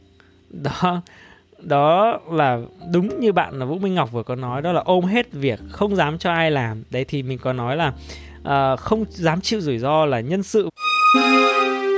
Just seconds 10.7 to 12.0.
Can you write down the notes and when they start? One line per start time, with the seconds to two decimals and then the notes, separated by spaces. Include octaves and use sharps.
10.81 D#6
11.14 C4 G#4 F5
11.50 G4